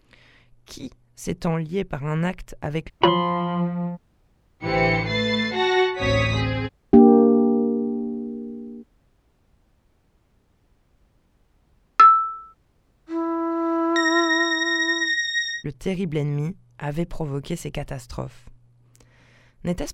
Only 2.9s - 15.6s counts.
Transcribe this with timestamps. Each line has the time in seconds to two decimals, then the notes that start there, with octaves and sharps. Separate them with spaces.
3.03 F3 F#3 F4 B5 C6
4.63 A1 D3 E3 G4 C5 C#7
5.07 A3 B4 A6 C7
5.53 F#4 F#5 A5 A#6
5.98 A1 D2 C4 C#5 D#6 B6
6.33 C4 G#4
6.93 A#3 D4 G4
12.00 E6
13.08 E4
13.96 A#6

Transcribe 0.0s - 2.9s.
Qui, s'étant lié par un acte avec